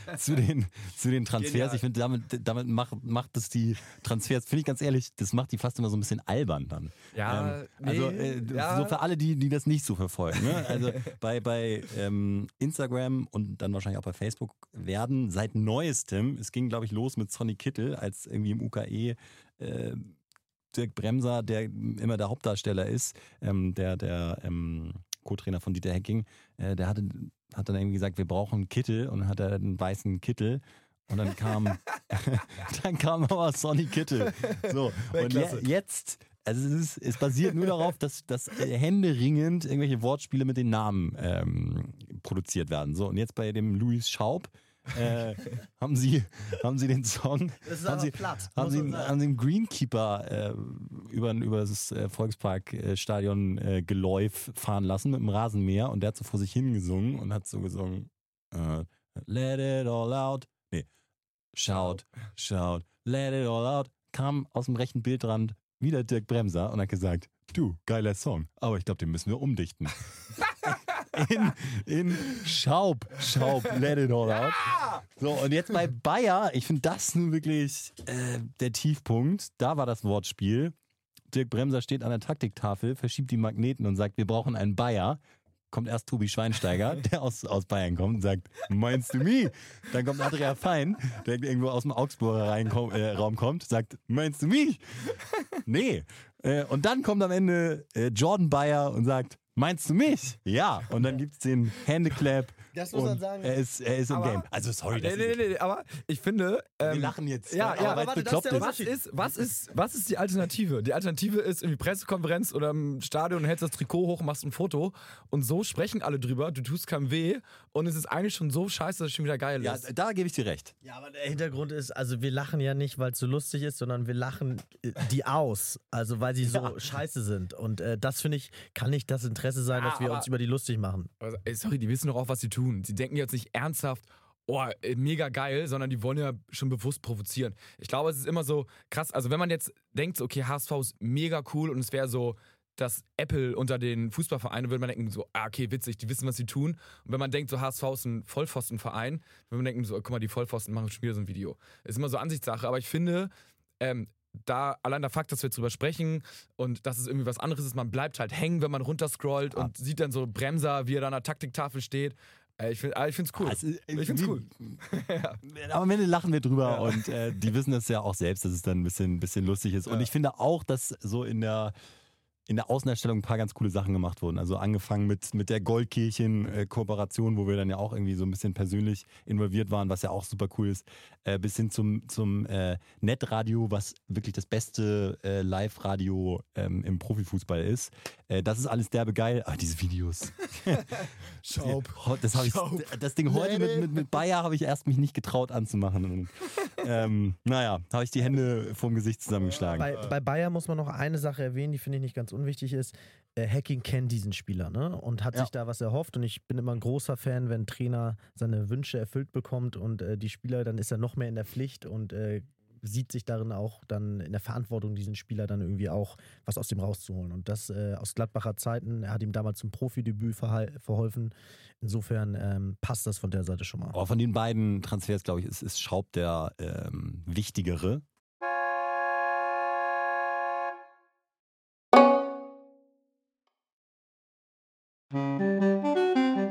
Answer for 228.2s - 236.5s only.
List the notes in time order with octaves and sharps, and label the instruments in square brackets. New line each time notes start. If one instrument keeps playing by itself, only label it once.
[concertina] F4 C#5 G#5
[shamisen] B3 C#4
[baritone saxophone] C#3
G3
G3
D4
F#4
C4
G3